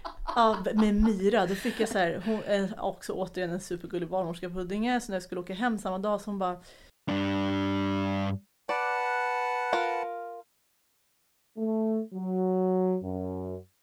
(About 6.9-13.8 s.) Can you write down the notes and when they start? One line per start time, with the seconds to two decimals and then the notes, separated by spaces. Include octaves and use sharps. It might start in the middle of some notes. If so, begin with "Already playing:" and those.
7.09 G2 D4
8.69 B4 D5 F#5 A5
9.73 F4 A#4
11.58 A3
12.13 F#3
13.03 F#2